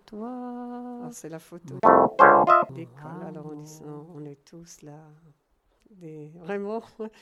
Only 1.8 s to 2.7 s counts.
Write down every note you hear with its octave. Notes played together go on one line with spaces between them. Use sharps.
C2 F2 A3
C#2 D3 C#4 C5
F4 D#5 E5